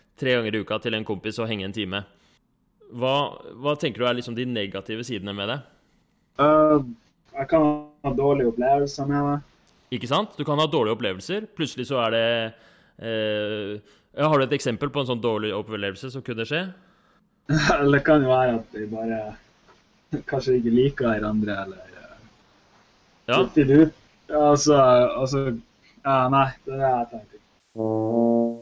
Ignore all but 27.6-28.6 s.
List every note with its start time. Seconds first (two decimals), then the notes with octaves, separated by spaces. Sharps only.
27.77 A2
28.10 A#2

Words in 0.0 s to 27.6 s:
tre ganger i uka til en kompis og henge en time. Hva, hva tenker du er liksom de negative sidene med det? Uh, jeg kan ha dårlige opplevelser med det. Ikke sant? Du kan ha dårlige opplevelser. Plutselig så er det Eh, har du et eksempel på en sånn dårlig opplevelse som kunne skje? det kan jo være at de bare kanskje ikke liker hverandre, eller uh, ja. ut. Altså, altså ja, Nei, det er det jeg tenker.